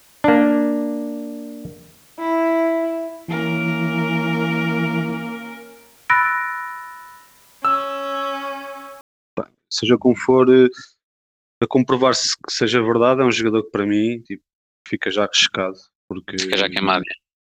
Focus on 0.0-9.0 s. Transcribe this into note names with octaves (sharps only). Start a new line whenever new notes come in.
A#3 D4
E4
E3 A#3 C#4 A#4
B5 E6 F#6 A6 A#6 D7
C#4 E6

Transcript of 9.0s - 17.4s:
pá, seja como for eh, a comprovar-se que seja verdade, é um jogador que para mim tipo, fica já arriscado porque fica já queimado.